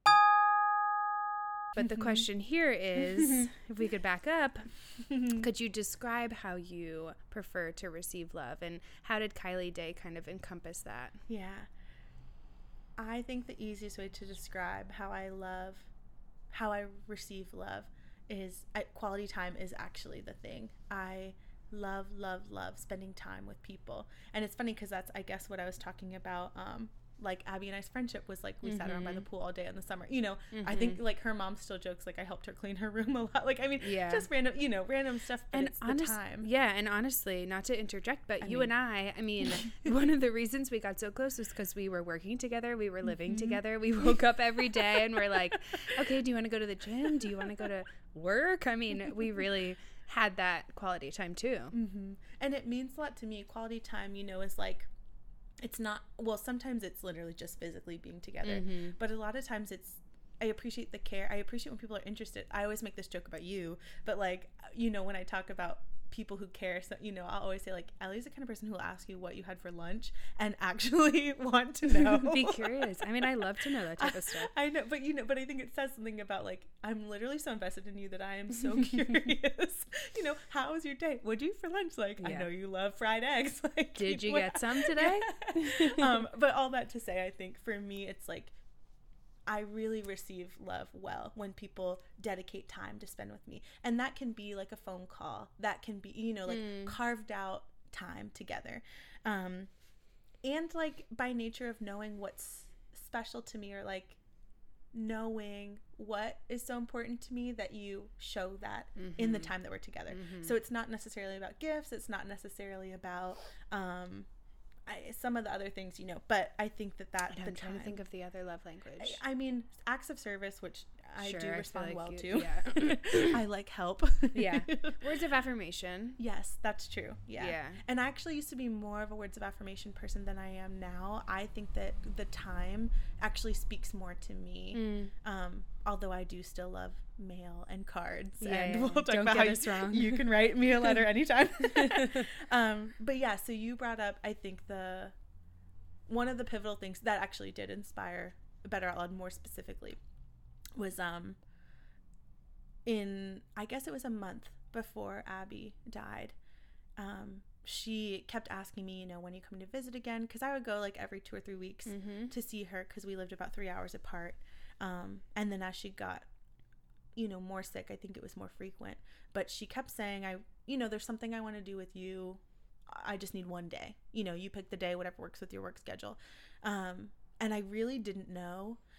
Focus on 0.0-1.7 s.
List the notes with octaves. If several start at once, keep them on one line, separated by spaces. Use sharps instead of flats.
G#5 D#6 G#6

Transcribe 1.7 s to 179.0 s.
But the question here is if we could back up, could you describe how you prefer to receive love? And how did Kylie Day kind of encompass that? Yeah. I think the easiest way to describe how I love, how I receive love, is quality time is actually the thing. I love, love, love spending time with people. And it's funny because that's, I guess, what I was talking about. Um, like Abby and I's friendship was like we sat around by the pool all day in the summer. You know, I think like her mom still jokes like I helped her clean her room a lot. Like I mean, Yeah. just random, you know, random stuff. And it's honest, time. yeah, and honestly, not to interject, but you mean- and I, I mean, one of the reasons we got so close was because we were working together, we were living Mm-hmm. together, we woke up every day, and we're like, okay, do you want to go to the gym? Do you want to go to work? I mean, we really had that quality time too. hmm And it means a lot to me. Quality time, you know, is like, it's not, well, sometimes it's literally just physically being together, Mm-hmm. but a lot of times it's, I appreciate the care. I appreciate when people are interested. I always make this joke about you, but like, you know, when I talk about people who care, so, you know, I'll always say, like, Ellie's the kind of person who will ask you what you had for lunch and actually want to know. Be curious. I mean, I love to know that type of stuff. I know, but you know, but I think it says something about like I'm literally so invested in you that I am so curious. you know, how was your day? What'd you for lunch? Like, I know you love fried eggs. Like, Did you what- get some today? um, but all that to say, I think for me, it's like I really receive love well when people dedicate time to spend with me, and that can be like a phone call. That can be, you know, like Hmm. carved out time together. Um, and like by nature of knowing what's special to me or like knowing what is so important to me that you show that in the Mm-hmm. time that we're together so it's not necessarily about gifts it's not necessarily about um I, some of the other things you know but i think that that the I'm trying to time- think of the other love language. I mean, acts of service, which I Sure, do respond like well you- to. yeah. I like help. yeah. Words of affirmation. Yes, that's true. Yeah. Yeah. And I actually used to be more of a words of affirmation person than I am now. I think that the time actually speaks more to me. Mm. Um, although I do still love mail and cards. Yeah, and yeah, we'll talk Don't about get how us you, wrong. you can write me a letter anytime. um, but yeah, so you brought up, I think, the one of the pivotal things that actually did inspire Better Out Loud more specifically was um in I guess it was a month before Abby died. Um, she kept asking me, you know, when are you coming to visit again? Because I would go like every two or three weeks to see her because we lived about three hours apart. Um, and then as she got, you know, more sick, I think it was more frequent. But she kept saying, I, you know, there's something I want to do with you. I just need one day. You know, you pick the day, whatever works with your work schedule. Um, and I really didn't know.